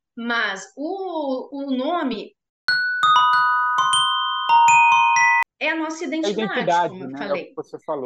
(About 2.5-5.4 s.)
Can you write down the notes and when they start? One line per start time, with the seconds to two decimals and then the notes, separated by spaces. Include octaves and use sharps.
2.68 F#6
3.03 D#6
3.16 B5
3.33 F#6
3.78 C6
3.93 G7
4.49 A#5
4.68 D#7
4.92 C6
5.16 B6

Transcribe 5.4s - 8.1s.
é a nossa identidade, a identidade como eu né? falei. É o que você falou.